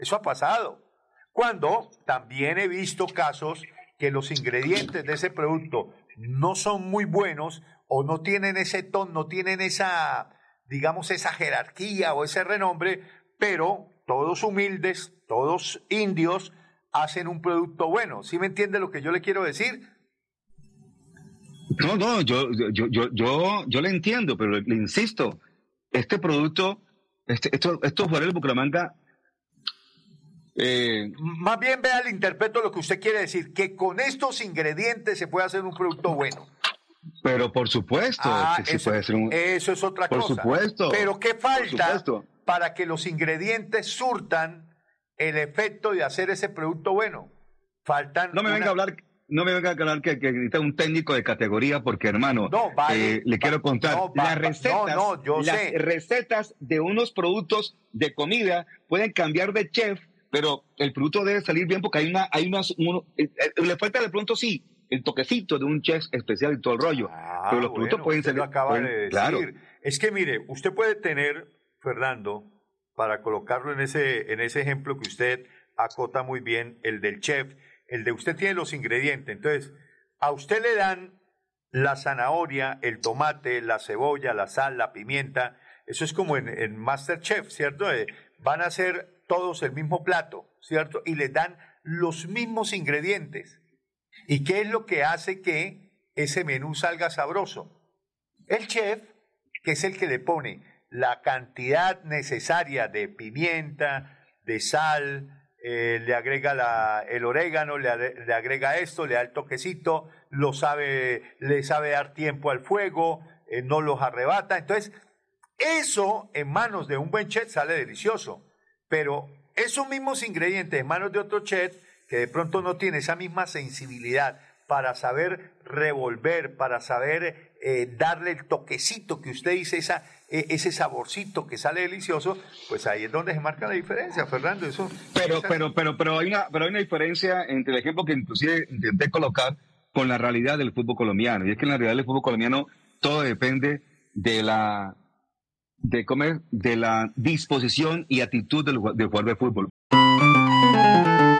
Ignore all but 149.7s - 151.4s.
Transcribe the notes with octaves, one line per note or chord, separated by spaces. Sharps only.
C3 B5
D3 D6
C3
B5
B3
A3 G#5
G#3
F3
E3 A4
D3